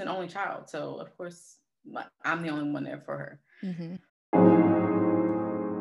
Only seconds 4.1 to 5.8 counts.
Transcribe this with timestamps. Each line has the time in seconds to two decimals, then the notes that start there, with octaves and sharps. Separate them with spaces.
4.33 A2 F#3 C4 D#4 G#4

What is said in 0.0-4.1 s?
an only child so of course i'm the only one there for her mm-hmm.